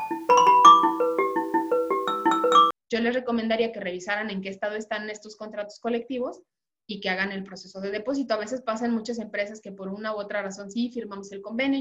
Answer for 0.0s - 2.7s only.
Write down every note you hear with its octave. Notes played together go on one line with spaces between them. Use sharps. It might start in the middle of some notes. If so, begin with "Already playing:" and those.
Already playing: A5
E4
B4 B5
C6
G4 B5
E4 D6
E4
B4
G4
E4
E4
B4
G4
E4 E6
E4
E6
B4
E6
D6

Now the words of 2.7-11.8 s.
yo les recomendaría que revisaran en qué estado están estos contratos colectivos y que hagan el proceso de depósito. A veces pasan muchas empresas que por una u otra razón sí firmamos el convenio,